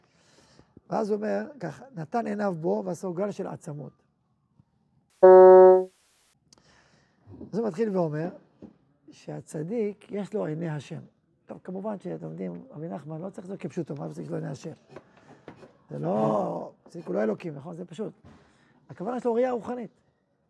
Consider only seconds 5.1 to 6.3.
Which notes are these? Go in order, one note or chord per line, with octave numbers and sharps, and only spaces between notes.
F#3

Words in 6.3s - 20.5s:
אז הוא מתחיל ואומר שהצדיק יש לו עיני השם. טוב, כמובן שאתם יודעים, רבי נחמן לא צריך את זה כפשוטו, מה יש לו עיני השם? זה לא, צדיק הוא לא אלוקים, נכון? זה פשוט. הכוונה יש לו ראייה רוחנית.